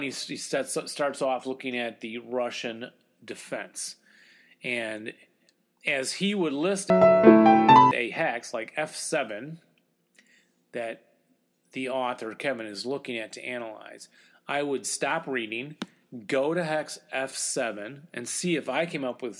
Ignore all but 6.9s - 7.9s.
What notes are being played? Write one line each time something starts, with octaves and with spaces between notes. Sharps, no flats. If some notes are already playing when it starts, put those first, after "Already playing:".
Already playing: F#3 E5
E5
A3 E4
G5
C3 A5
B5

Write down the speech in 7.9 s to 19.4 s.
a hex like F7 that the author, Kevin, is looking at to analyze, I would stop reading, go to hex F7, and see if I came up with the